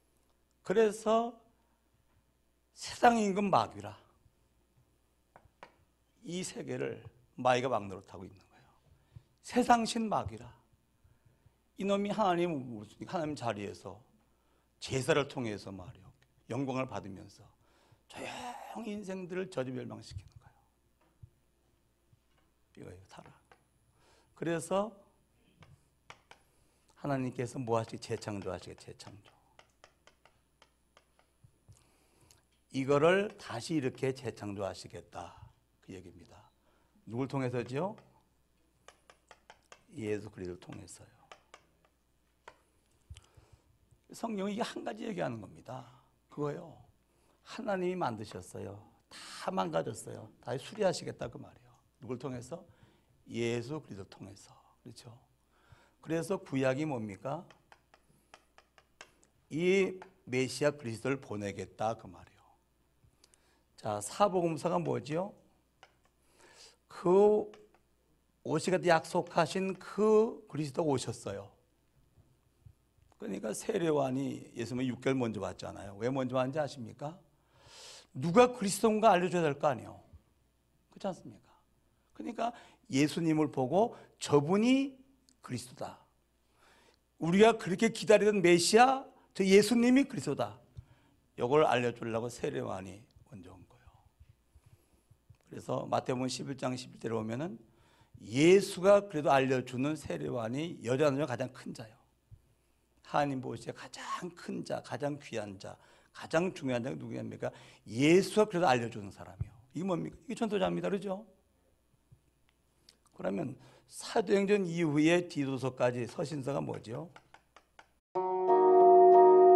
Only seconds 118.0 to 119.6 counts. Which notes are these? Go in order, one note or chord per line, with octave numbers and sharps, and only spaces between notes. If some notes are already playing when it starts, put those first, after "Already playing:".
F#3
A#3 D#4 F#4
F#3
A#3 D#4 F#4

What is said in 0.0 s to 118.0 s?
그래서 세상 임금 마귀라. 이 세계를 마귀가 막노릇 하고 있는 거예요. 세상신 마귀라. 이놈이 하나님, 하나님 자리에서 제사를 통해서 말이요. 영광을 받으면서 조용히 인생들을 저주 멸망시키는 거예요. 이거예요, 타락. 그래서 하나님께서 뭐 하시게 재창조하시게 재창조. 이거를 다시 이렇게 재창조하시겠다 그 얘기입니다. 누굴 통해서지요? 예수 그리스도를 통해서요. 성경이 한 가지 얘기하는 겁니다. 그거요. 하나님이 만드셨어요. 다 망가졌어요. 다 수리하시겠다 그 말이에요. 누굴 통해서? 예수 그리스도 통해서. 그렇죠? 그래서 구약이 뭡니까? 이 메시아 그리스도를 보내겠다 그 말이에요. 자, 사복음서가 뭐지요? 그 오시겠다 약속하신 그 그리스도가 오셨어요. 그러니까 세례관이 예수님은 6개월 먼저 왔잖아요. 왜 먼저 왔는지 아십니까? 누가 그리스도인가 알려줘야 될 거 아니에요. 그렇지 않습니까? 그러니까 예수님을 보고 저분이 그리스도다. 우리가 그렇게 기다리던 메시아, 저 예수님이 그리스도다. 이걸 알려주려고 세례관이 먼저 온. 그래서 마태복음 11장 11절에 보면은 예수가 그래도 알려주는 세례관이 여자 중에 가장 큰 자요. 하나님 보시기에 가장 큰 자, 가장 귀한 자, 가장 중요한 자가 누구냐입니까? 예수가 그래도 알려주는 사람이요. 이게 뭡니까? 이게 전도자입니다. 그러죠? 그러면 사도행전 이후에 디도서까지 서신서가 뭐죠?